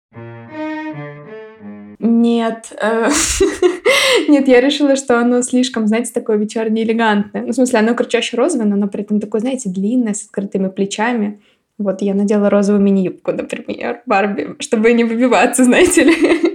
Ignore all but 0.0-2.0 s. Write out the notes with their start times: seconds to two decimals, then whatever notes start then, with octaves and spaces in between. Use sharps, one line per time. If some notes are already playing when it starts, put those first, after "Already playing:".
0.12 A#2
0.51 D#4
0.93 D3
1.24 A3
1.60 G#2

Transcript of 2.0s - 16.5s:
Нет. Э, нет, я решила, что оно слишком, знаете, такое вечерне элегантное. Ну, в смысле, оно кричаще розовое, но оно при этом такое, знаете, длинное, с открытыми плечами. Вот я надела розовую мини-юбку, например, Барби, чтобы не выбиваться, знаете ли,